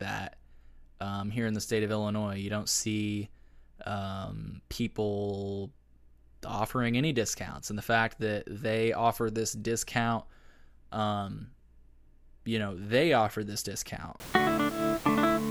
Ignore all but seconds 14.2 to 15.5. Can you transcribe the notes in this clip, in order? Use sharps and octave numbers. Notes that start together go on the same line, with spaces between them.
D3 A3 F#4
E4
D4
E4
D3 A3 D4
D4
E4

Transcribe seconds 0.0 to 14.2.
that um, here in the state of Illinois. You don't see um, people offering any discounts, and the fact that they offer this discount, um, you know, they offered this discount.